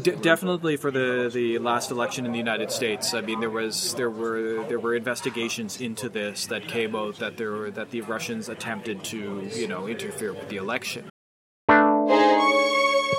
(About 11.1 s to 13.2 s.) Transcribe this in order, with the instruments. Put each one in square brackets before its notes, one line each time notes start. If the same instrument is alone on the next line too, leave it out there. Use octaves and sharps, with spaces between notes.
[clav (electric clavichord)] A3 D4 B4
[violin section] D#4 G#4 C5
C#5 C#6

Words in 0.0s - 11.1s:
De- definitely for the, the last election in the United States. I mean, there was there were there were investigations into this that came out that there were that the Russians attempted to you know interfere with the election.